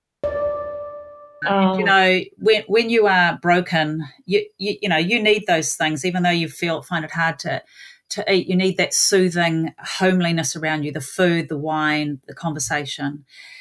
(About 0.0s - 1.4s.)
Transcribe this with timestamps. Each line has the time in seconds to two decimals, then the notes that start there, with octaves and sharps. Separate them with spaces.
0.24 D5